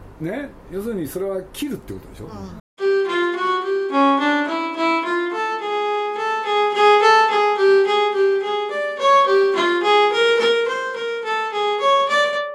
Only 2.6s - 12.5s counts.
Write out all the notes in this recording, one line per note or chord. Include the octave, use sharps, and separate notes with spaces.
G4
F4
F#4
G4
C#4
D4
E4
E4
F4
A4
G#4
A4
G#4
G#4
A4
G#4
G4
G#4
G4
G#4
D5
C#5
G4
F4
G#4
A#4
A#4
C5
A#4
A4
G#4
C#5
D5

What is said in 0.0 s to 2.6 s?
ね要するにそれは切るってことでしょ、